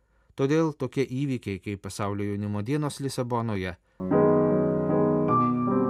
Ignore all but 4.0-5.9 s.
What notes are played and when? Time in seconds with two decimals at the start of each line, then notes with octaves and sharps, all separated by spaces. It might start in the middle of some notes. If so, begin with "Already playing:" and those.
Already playing: F#2
4.11 D#3 G#3 B3
4.50 F#2
4.89 D#3 G#3 B3
5.28 B2 D6
5.67 G3 C4